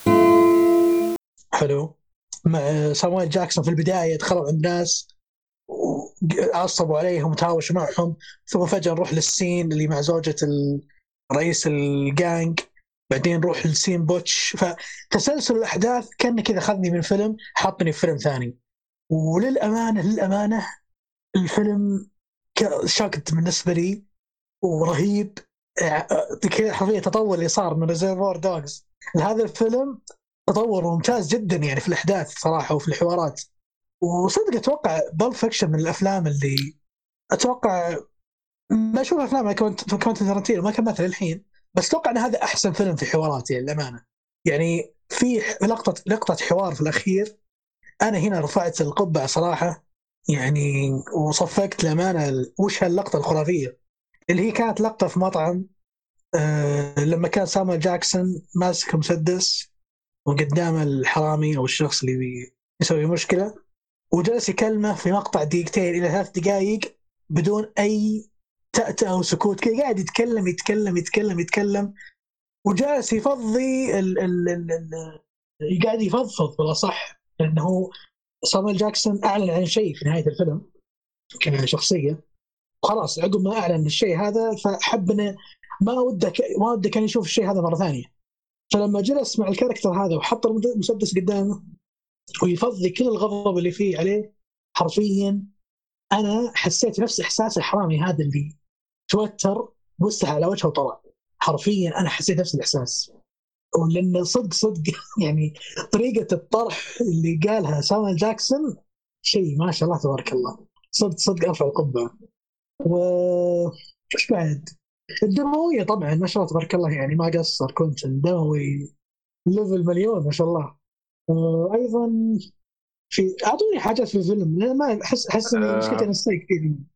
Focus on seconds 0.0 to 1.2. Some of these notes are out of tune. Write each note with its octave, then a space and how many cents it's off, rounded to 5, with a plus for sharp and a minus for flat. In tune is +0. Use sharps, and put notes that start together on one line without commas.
A3 -25 F4 -35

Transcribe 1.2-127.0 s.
حلو. مع سامويل جاكسون في البداية دخلوا عند ناس وعصبوا عليهم وتهاوشوا معهم ثم فجأة نروح لل scene اللي مع زوجة رئيس الجانج بعدين نروح ل scene بوتش. فتسلسل الأحداث كان كذا خذني من فيلم حطني في فيلم ثاني. وللامانه للأمانة الفيلم shocked بالنسبة لي ورهيب. حرفيا التطور اللي صار من Reservoir Dogs لهذا الفيلم. تطور ممتاز جدا يعني في الأحداث صراحة وفي الحوارات. وصدق أتوقع Pulp Fiction من الأفلام اللي أتوقع ما أشوف أفلام كوينتن ترنتينو ما كملت للحين بس أتوقع إن هذا أحسن فيلم في حوارات يعني للأمانة. يعني في لقطه لقطة حوار في الأخير أنا هنا رفعت القبعة صراحة يعني وصفقت الامانه وش هاللقطة الخرافية؟ اللي هي كانت لقطة في مطعم آه لما كان سامويل جاكسون ماسك مسدس وقدام الحرامي أو الشخص اللي يسوي مشكلة وجلس يكلمه في مقطع دقيقتين إلى ثلاث دقائق بدون أي تأتأة أو سكوت كذا قاعد يتكلم يتكلم يتكلم يتكلم وجالس يفضي ال ال ال ال قاعد يفضفض بالأصح لأنه صامويل جاكسون أعلن عن شيء في نهاية الفيلم كشخصيه وخلاص عقب ما أعلن الشيء هذا فحب إنه ما وده ما وده كان يشوف الشيء هذا مرة ثانية. فلما جلس مع الكاركتر هذا وحط المسدس قدامه ويفضي كل الغضب اللي فيه عليه حرفيا أنا حسيت نفس إحساس الحرامي هذا اللي توتر مسح على وجهه وطلع. حرفيا أنا حسيت نفس الإحساس. ولأن صدق صدق يعني طريقة الطرح اللي قالها سامويل جاكسون شيء ما شاء الله تبارك الله. صدق صدق أرفع القبعة. و إيش بعد؟ الدموية طبعا ما شاء الله تبارك الله يعني ما قصر كنت دموي ليفل مليون ما شاء الله. وأيضا في أعطوني حاجات في الفيلم لأن ما أحس أحس إني آه. مشكلتي نسيت كثير.